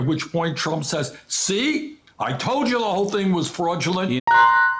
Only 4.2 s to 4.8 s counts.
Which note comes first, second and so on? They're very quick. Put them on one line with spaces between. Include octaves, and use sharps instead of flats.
A#5 F#6 C6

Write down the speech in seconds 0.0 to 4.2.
At which point Trump says, "See, I told you the whole thing was fraudulent." E